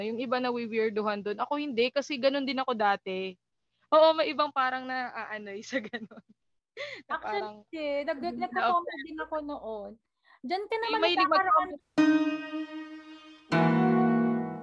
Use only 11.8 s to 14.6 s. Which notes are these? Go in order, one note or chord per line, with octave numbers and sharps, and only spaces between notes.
D#4
G#2 E3 A#3 F#4